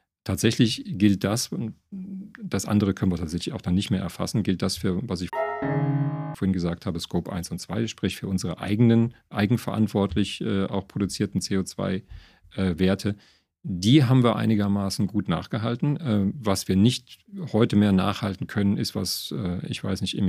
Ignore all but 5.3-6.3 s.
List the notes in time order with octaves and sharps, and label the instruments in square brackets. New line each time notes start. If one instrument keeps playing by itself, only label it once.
[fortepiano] G#4 E5 F5 [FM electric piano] A#5
[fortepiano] G#1 [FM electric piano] C#3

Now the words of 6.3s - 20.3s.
vorhin gesagt habe, Scope 1 und 2, sprich für unsere eigenen, eigenverantwortlich äh, auch produzierten CO2-Werte. Äh, die haben wir einigermaßen gut nachgehalten. Äh, was wir nicht heute mehr nachhalten können, ist, was, äh, ich weiß nicht, im